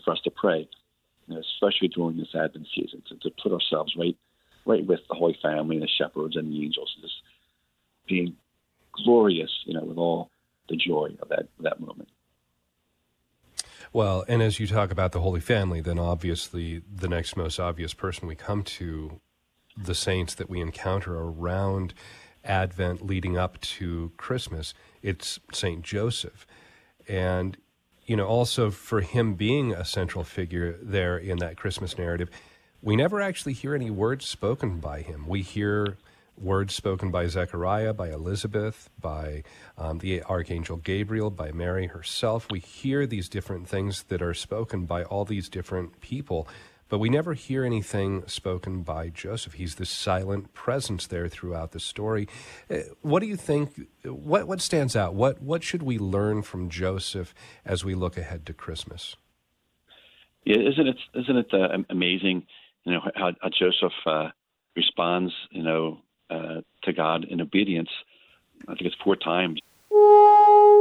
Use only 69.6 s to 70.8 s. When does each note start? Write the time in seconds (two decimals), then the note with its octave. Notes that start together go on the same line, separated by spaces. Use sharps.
69.94 G#4